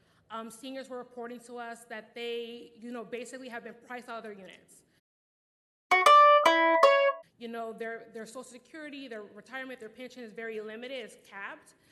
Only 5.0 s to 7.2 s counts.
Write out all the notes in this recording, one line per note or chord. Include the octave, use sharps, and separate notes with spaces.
F#4
D5
E4
C#5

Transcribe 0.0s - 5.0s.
Um, seniors were reporting to us that they, you know, basically have been priced out of their units.